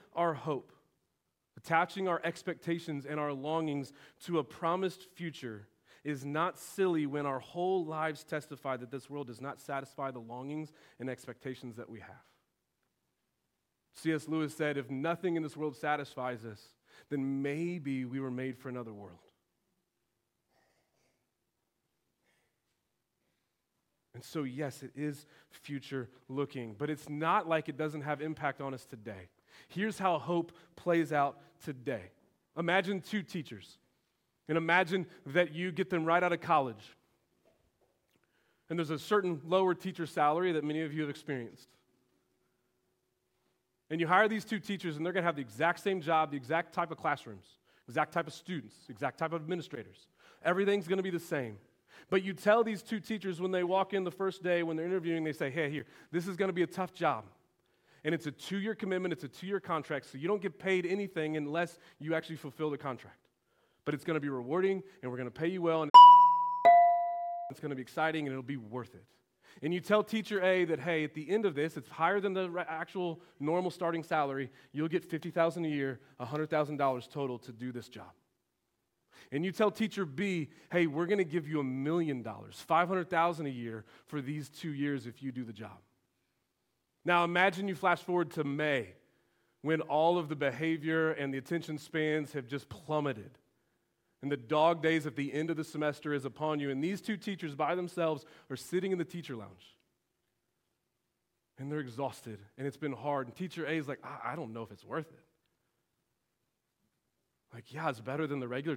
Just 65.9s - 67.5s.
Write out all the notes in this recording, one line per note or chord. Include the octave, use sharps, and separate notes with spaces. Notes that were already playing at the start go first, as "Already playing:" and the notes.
B5
F5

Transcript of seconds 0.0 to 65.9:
our hope, attaching our expectations and our longings to a promised future is not silly when our whole lives testify that this world does not satisfy the longings and expectations that we have. C.S. Lewis said, If nothing in this world satisfies us, then maybe we were made for another world. And so, yes, it is future looking, but it's not like it doesn't have impact on us today. Here's how hope plays out today. Imagine two teachers, and imagine that you get them right out of college. And there's a certain lower teacher salary that many of you have experienced. And you hire these two teachers, and they're going to have the exact same job, the exact type of classrooms, exact type of students, exact type of administrators. Everything's going to be the same. But you tell these two teachers when they walk in the first day, when they're interviewing, they say, hey, here, this is going to be a tough job. And it's a two year commitment, it's a two year contract, so you don't get paid anything unless you actually fulfill the contract. But it's going to be rewarding, and we're going to pay you well, and